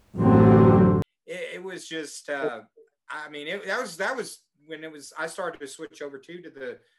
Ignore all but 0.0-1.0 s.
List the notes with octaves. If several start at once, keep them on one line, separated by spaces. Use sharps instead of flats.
A1 F#2 D3 F#3 C4